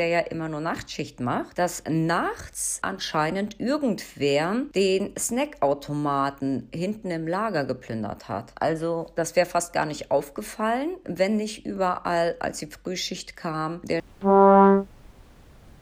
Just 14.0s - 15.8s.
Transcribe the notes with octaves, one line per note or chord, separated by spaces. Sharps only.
G3